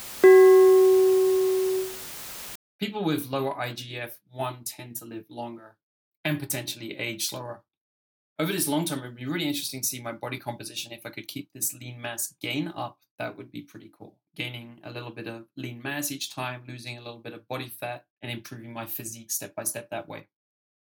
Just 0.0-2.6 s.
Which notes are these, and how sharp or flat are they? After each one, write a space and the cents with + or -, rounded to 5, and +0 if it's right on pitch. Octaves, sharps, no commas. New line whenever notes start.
F#4 +30